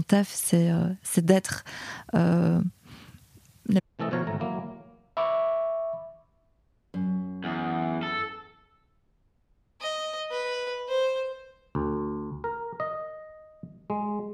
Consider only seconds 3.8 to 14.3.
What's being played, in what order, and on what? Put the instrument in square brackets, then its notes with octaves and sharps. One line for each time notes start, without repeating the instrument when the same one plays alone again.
[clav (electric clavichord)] C3 E3 A3 A4 D#5
B2 F3 F4 C#5 F5 A#5
G#1 A3 A#5
F#3 A#3 E4
[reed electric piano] E5 B5 C#6 D6
[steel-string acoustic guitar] F#2
[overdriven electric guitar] E2
A4
[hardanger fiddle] D#5
B4
C5
[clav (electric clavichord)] D2
A#4
D#5
G#3